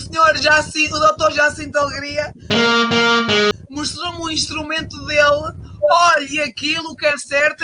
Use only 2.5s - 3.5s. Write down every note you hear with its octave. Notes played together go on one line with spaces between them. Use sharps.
G#3
A#3
A#3
G#3